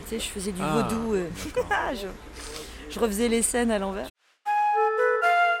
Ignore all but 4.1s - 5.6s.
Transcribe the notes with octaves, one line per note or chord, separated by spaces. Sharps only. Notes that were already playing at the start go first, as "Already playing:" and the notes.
G#5
A4
B4
F5 F6